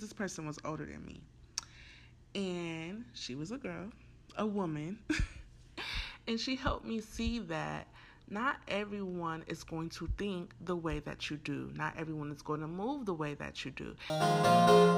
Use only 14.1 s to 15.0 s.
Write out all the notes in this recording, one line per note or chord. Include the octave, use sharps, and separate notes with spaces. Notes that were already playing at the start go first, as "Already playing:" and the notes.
Already playing: D#3 D#4
F3 G#3
A#2 F3 F4
F3 G#3 F4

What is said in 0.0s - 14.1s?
this person was older than me. And she was a girl, a woman. And she helped me see that not everyone is going to think the way that you do. Not everyone is going to move the way that you do.